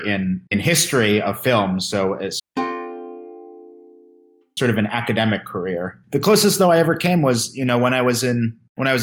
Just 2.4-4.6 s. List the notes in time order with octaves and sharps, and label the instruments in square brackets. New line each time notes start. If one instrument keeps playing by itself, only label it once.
[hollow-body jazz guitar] C4 D4 F4 G4 A4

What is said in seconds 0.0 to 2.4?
in, in history of film. So it's